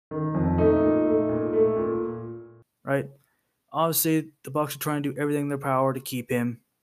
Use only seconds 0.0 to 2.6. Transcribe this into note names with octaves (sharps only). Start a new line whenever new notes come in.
D#3
F2
A3 D#4
A#2
A3
A#2
A3
A#2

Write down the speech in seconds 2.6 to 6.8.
right? Obviously, the Bucks are trying to do everything in their power to keep him